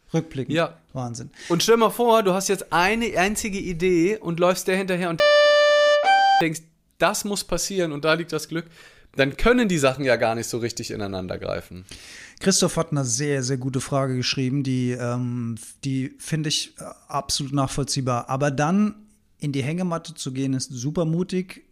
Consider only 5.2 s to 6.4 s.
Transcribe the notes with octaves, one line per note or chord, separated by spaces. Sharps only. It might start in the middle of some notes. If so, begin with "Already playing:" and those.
Already playing: D5
G5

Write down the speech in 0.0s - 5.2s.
Rückblickend. Ja. Wahnsinn. Und stell mal vor, du hast jetzt eine einzige Idee und läufst der hinterher und